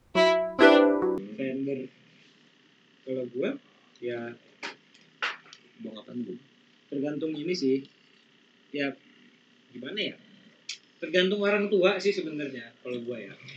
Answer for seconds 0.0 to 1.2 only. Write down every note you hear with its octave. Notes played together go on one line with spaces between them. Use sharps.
F#3 E4
C4 D4 E4 G4 B4
F#3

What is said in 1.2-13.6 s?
Fender. Kalau gua ya Bawa apaan bu? tergantung ini sih. Ya gimana ya? Tergantung orang tua sih sebenarnya kalau gua ya.